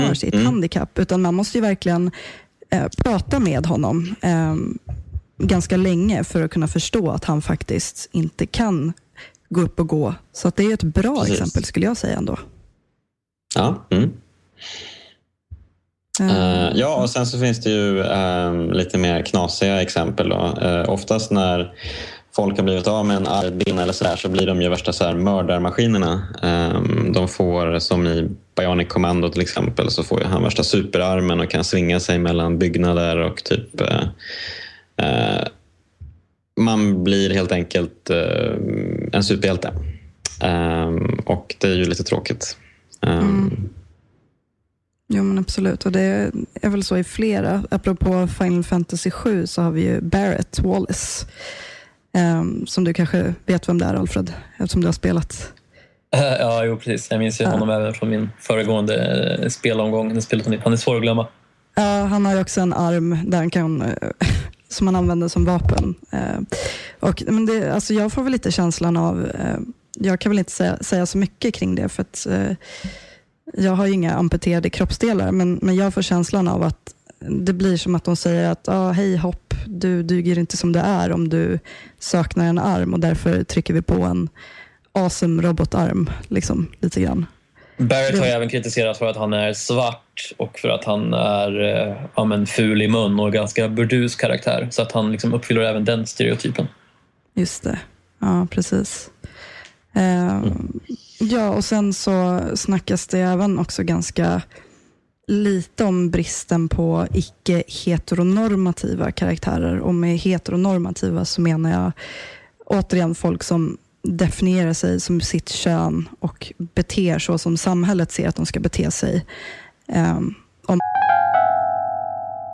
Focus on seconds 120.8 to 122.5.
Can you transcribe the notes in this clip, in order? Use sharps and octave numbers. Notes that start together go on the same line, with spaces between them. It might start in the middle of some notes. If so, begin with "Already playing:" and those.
Already playing: F#5 G#5
G5
G#5
F5 G5
E5 F#5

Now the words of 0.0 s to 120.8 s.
har sitt mm. handikapp. Utan man måste ju verkligen eh, prata med honom eh, ganska länge för att kunna förstå att han faktiskt inte kan gå upp och gå. Så att det är ett bra Precis. exempel skulle jag säga ändå. Ja. Mm. Uh, ja, och sen så finns det ju um, lite mer knasiga exempel. Då. Uh, oftast när folk har blivit av med en arm eller så där så blir de ju värsta så här mördarmaskinerna. Ehm, de får, som i Bionic Commando till exempel, så får han värsta superarmen och kan svinga sig mellan byggnader och typ eh, eh, man blir helt enkelt eh, en superhjälte. Ehm, och det är ju lite tråkigt. Ehm. Mm. Jo men absolut och det är väl så i flera. Apropå Final Fantasy 7 så har vi ju Barrett Wallace Um, som du kanske vet vem det är, Alfred, eftersom du har spelat. Ja, jo, precis. Jag minns ju honom uh. även från min föregående eh, spelomgång. Han är svår att glömma. Ja, han har ju också en arm där han kan, eh, som han använder som vapen. Uh, och, men det, alltså jag får väl lite känslan av, jag kan väl inte säga, säga, så mycket kring det, för att jag har ju inga amputerade kroppsdelar, men, men jag får känslan av att det blir som att de säger att ah, hej hopp, du duger inte som du är om du saknar en arm och därför trycker vi på en awesome robotarm. Liksom, lite grann. Barrett har även kritiserat för att han är svart och för att han är eh, ja, men ful i mun och ganska burdus karaktär. Så att han liksom uppfyller även den stereotypen. Just det. Ja, precis. Eh, mm. Ja, och sen så snackas det även också ganska lite om bristen på icke-heteronormativa karaktärer. Och med heteronormativa så menar jag återigen folk som definierar sig som sitt kön och beter så som samhället ser att de ska bete sig. Um, om